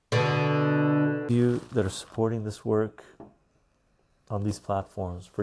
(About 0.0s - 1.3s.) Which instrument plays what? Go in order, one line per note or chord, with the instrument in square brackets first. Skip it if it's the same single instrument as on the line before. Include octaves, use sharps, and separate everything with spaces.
[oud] B2 D3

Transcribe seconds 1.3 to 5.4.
you that are supporting this work on these platforms, for